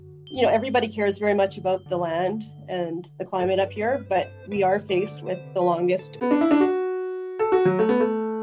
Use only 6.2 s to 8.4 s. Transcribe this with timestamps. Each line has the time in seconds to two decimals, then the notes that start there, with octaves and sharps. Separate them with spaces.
6.21 B3
6.31 D4
6.41 E4
6.51 D4
6.60 F#4
7.39 A4
7.52 F#4
7.65 F#3
7.79 A3
7.89 B3
8.00 A3